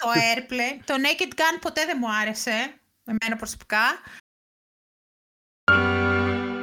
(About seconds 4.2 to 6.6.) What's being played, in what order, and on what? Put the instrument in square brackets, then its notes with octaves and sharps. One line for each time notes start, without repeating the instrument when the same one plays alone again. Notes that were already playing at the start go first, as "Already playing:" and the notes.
[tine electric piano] F#2 D5 C#6 [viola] G3 B3 [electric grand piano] F6